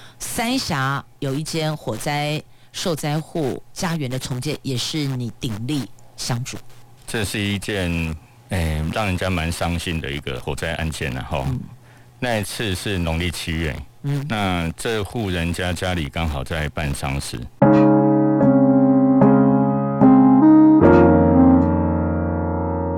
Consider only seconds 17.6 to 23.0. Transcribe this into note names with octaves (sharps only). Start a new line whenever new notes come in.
C#3 G#3 C#4 D#4
D#4
C#3 G#3 C4 C#4
C#3 G#3 C#4
C#3 G#3 C4 C#4
D#4
F2 D#3 A#3 C#4 F4
D#4
C4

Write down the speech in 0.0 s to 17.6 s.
三峡有一间火灾受灾户家园的重建，也是你鼎力相助。这是一件诶、欸，让人家蛮伤心的一个火灾案件，然后、嗯、那一次是农历七月，嗯，那这户人家家里刚好在办丧事，